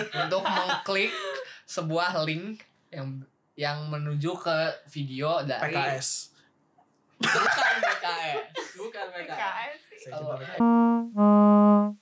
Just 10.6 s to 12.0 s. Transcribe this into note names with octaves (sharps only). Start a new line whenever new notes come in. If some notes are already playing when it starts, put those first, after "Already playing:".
Already playing: A#3
G#3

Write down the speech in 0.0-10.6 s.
untuk mengklik sebuah link yang yang menuju ke video dari PKS. Bukan PKS bukan PKS PKS sih Kalau- cinta PKS.